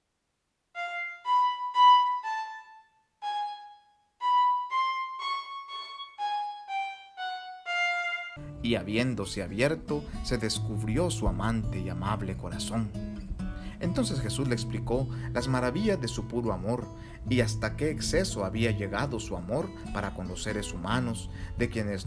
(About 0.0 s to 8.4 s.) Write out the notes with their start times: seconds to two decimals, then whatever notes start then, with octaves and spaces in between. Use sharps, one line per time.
0.75 F5
1.25 B5
1.74 B5
2.24 A5
3.22 G#5
4.21 B5
4.71 C6
5.20 C#6
5.69 C#6
6.19 G#5
6.68 G5
7.17 F#5
7.67 F5